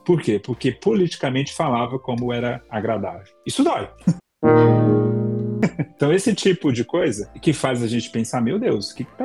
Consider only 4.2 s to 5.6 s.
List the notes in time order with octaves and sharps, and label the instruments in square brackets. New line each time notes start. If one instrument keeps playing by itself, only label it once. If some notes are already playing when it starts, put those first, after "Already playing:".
[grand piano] A#2 [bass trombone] D#3
[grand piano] G#3
G#3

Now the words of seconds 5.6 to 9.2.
então esse tipo de coisa que faz a gente pensar, meu Deus, o que está